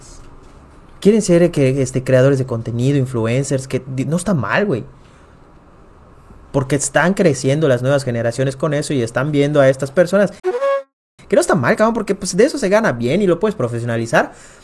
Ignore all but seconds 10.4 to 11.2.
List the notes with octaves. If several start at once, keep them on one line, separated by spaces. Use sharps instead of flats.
F#4
B4
C#5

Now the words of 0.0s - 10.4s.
Quieren ser que, este, creadores de contenido, influencers, que no está mal, güey. Porque están creciendo las nuevas generaciones con eso y están viendo a estas personas.